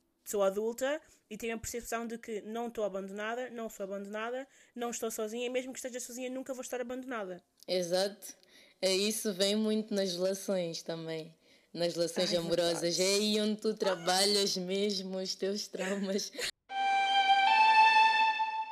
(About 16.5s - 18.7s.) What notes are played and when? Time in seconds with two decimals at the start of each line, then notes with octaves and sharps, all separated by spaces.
16.73 G5
17.47 A5